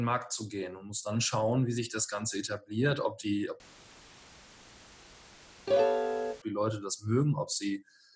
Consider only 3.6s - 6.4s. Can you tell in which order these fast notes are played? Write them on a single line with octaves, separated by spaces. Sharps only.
G4 C#5 B3 F5 A4